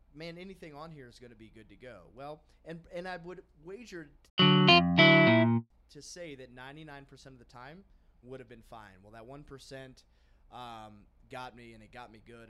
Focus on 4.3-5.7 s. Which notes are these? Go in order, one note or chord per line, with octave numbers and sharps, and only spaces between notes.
D3 F#3
F2 F4
D3 F#3 E4
A#2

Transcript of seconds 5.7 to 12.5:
to say that 99% of the time would have been fine. Well, that one percent um, got me, and it got me good.